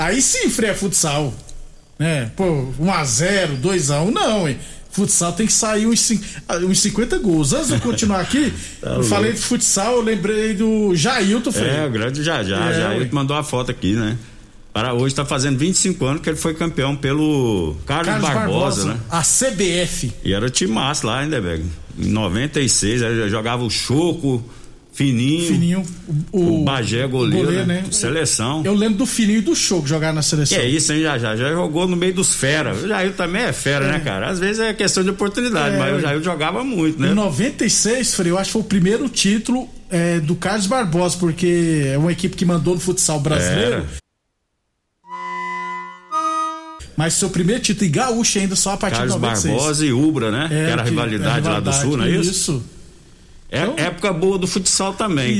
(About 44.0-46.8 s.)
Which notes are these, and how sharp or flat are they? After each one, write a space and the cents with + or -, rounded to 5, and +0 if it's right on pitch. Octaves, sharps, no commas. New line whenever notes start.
F3 +40 B5 +25
E4 -45 D#6 +0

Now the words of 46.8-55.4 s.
mas seu primeiro título e gaúcho ainda só a partir Carlos de 96. Barbosa e Ubra, né? É, que era a rivalidade é, lá do Sul, não é isso? Isso. É Então- época boa do futsal também.